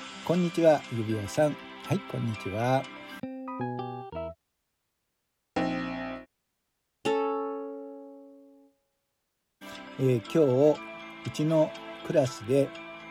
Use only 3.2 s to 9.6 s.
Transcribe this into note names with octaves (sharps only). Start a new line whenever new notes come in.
C4
B5 D#6
B2 G#5
G4
E2 E4 A#4 E5
A#1 C4 D#4
C#4 A4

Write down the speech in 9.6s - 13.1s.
えー、今日、うちのクラスで